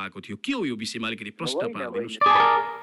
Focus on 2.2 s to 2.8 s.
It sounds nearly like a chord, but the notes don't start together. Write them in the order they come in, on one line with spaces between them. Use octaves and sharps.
D5 G#4 A5 B4 A#4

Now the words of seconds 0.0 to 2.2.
आएको थियो। के हो यो विषयमा अलिकति प्रश्न पारिदिनुहोस्